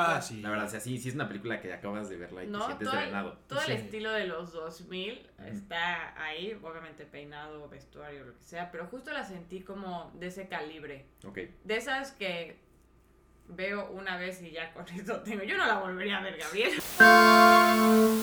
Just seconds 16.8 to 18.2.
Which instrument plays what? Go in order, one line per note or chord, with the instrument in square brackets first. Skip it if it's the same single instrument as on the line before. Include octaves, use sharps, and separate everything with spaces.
[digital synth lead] A3 [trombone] F4 [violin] F5 C#6 [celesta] G6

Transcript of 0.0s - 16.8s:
Ah, sí. La verdad, o sea, sí, sí es una película que acabas de verla y te ¿no? sientes Todo, el, todo el estilo de los 2000 Ujú. está ahí, obviamente peinado, vestuario, lo que sea, pero justo la sentí como de ese calibre. Ok. De esas que veo una vez y ya con eso tengo. Yo no la volvería a ver, Gabriel.